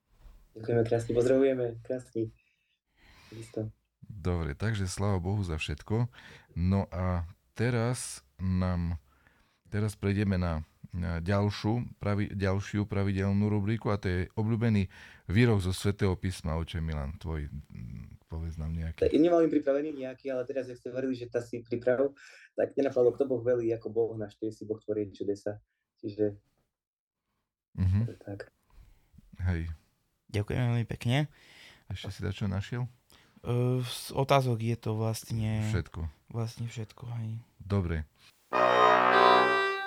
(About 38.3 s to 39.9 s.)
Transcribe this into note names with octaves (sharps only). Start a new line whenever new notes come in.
B1 D#5
G4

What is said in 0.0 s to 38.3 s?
Ďakujeme krásne, pozdravujeme, krásne. Isto. Dobre, takže sláva Bohu za všetko. No a teraz nám, teraz prejdeme na ďalšiu, pravi, ďalšiu pravidelnú rubriku a to je obľúbený výrok zo Svetého písma. Oče Milan, tvoj, povedz nám nejaký. Tak, nemal im pripravený nejaký, ale teraz, ak ste hovorili, že tá si priprav, tak nenapadlo, kto Boh velí, ako Boh na si Boh tvorí čudesa. Čiže uh-huh. tak. Hej, Ďakujem veľmi pekne. Ešte si čo našiel? z otázok je to vlastne... Všetko. Vlastne všetko, hej. Dobre.